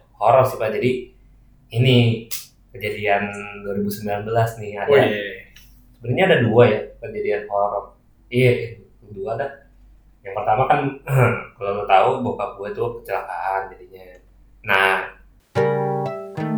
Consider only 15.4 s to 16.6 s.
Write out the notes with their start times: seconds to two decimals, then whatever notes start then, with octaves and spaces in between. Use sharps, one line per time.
15.55 C#3 G3 A#4
16.06 E5
16.37 D#3 A3